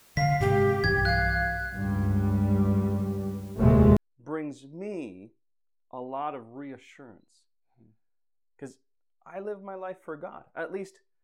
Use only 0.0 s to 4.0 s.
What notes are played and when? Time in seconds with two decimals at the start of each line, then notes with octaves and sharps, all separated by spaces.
0.17 D3 F5 B6
0.40 G#2 C3 G#3 G4
0.84 B1 G2 E3 G#6
1.05 F5 F#6
1.74 C#2 G2 G3
3.58 F1 D#2 A#2 G#3 A3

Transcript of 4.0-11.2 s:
brings me a lot of reassurance. Because I live my life for God. At least